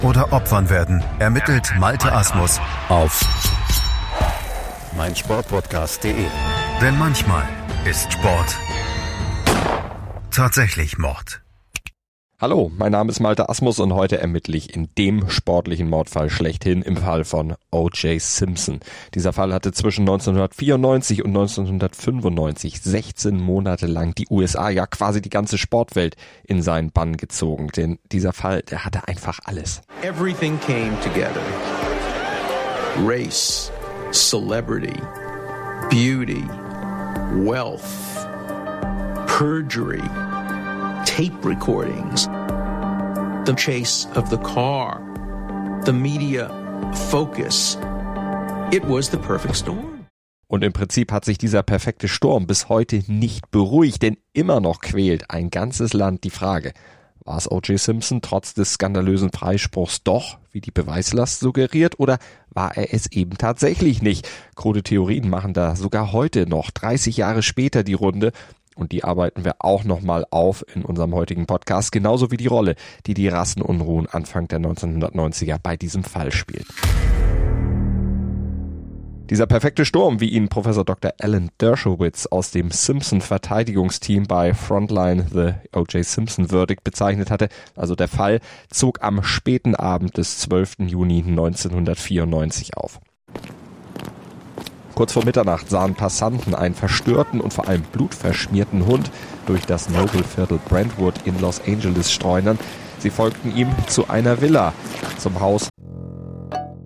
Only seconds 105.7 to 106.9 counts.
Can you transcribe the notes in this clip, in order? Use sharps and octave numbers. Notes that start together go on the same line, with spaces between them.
F1
D4 E4 F#5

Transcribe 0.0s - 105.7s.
oder Opfern werden, ermittelt Malte Asmus auf meinsportpodcast.de. Denn manchmal ist Sport tatsächlich Mord. Hallo, mein Name ist Malte Asmus und heute ermittle ich in dem sportlichen Mordfall schlechthin im Fall von O.J. Simpson. Dieser Fall hatte zwischen 1994 und 1995 16 Monate lang die USA, ja quasi die ganze Sportwelt in seinen Bann gezogen. Denn dieser Fall, der hatte einfach alles. Everything came together. Race, celebrity, beauty, wealth, perjury, tape recordings, the chase of the car, the media focus. It was the perfect storm. Und im Prinzip hat sich dieser perfekte Sturm bis heute nicht beruhigt, denn immer noch quält ein ganzes Land die Frage, war es O.J. Simpson trotz des skandalösen Freispruchs doch, wie die Beweislast suggeriert, oder war er es eben tatsächlich nicht? Krude Theorien machen da sogar heute noch, 30 Jahre später, die Runde. Und die arbeiten wir auch nochmal auf in unserem heutigen Podcast, genauso wie die Rolle, die die Rassenunruhen Anfang der 1990er bei diesem Fall spielt. Dieser perfekte Sturm, wie ihn Professor Dr. Alan Dershowitz aus dem Simpson-Verteidigungsteam bei Frontline The O.J. Simpson Verdict bezeichnet hatte, also der Fall, zog am späten Abend des 12. Juni 1994 auf. Kurz vor Mitternacht sahen Passanten einen verstörten und vor allem blutverschmierten Hund durch das Noble-Viertel Brentwood in Los Angeles streunern. Sie folgten ihm zu einer Villa, zum Haus